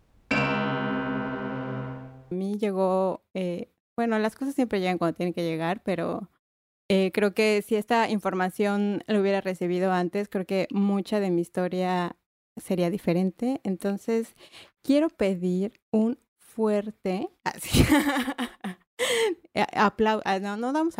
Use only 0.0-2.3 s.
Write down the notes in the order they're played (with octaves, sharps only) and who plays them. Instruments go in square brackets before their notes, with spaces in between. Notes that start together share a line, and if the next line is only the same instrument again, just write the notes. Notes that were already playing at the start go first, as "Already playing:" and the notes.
[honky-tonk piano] C#2 D7 E7 [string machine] C3